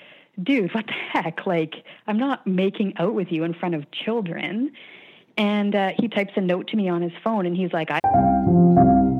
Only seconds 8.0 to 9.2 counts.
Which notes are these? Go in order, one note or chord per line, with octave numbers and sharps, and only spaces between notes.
G5
C2 F5
C3 F3
C2 F5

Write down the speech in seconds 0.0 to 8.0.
dude, what the heck? Like, I'm not making out with you in front of children. And uh, he types a note to me on his phone and he's like, I